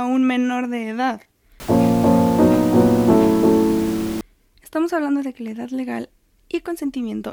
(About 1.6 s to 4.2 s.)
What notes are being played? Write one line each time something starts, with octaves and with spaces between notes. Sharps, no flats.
A#2 F3 A#3 C#4 F4
A#2 F3 A#3 C#4 F4
A#2 F#3 B3 D#4
A#2 F#3 B3 D#4
F#3 A3 C#4 E4 A4
F#3 A3 C#4 E4 A4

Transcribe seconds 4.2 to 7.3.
Estamos hablando de que la edad legal y consentimiento